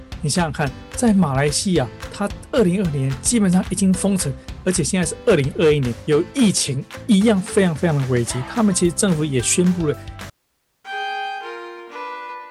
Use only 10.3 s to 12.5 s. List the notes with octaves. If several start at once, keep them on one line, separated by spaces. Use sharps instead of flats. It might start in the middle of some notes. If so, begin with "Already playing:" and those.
G#4 G5
F4 A#4
D4 B4